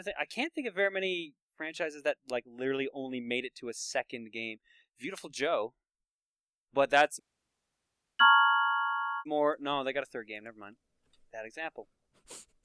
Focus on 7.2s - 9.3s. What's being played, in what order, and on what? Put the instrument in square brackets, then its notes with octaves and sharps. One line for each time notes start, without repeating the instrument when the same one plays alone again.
[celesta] A5 A#5 C#6 F6 G#6 F#7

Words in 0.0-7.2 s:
to think. I can't think of very many franchises that like literally only made it to a second game. Viewtiful Joe, but that's